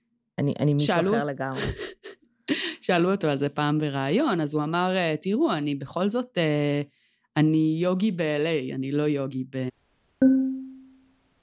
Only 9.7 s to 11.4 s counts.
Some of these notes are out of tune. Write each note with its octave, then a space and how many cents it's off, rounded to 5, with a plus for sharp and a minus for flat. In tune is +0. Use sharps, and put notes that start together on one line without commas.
C4 +10